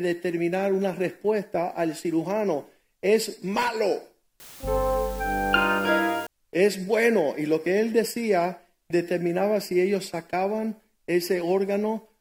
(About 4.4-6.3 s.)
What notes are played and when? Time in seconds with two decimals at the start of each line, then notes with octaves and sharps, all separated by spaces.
4.63 G1 C4 A4
5.20 G2 G5
5.54 D#4 F4 F6
5.85 E4 A#4 D#5 F5 G#6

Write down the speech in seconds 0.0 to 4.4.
determinar una respuesta al cirujano. Es malo,